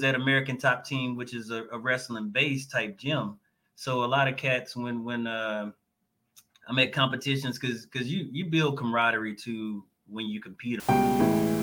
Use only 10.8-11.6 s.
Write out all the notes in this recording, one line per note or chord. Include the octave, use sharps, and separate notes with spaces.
C#2 B2 G3 G5
A1 A2 E3 G#3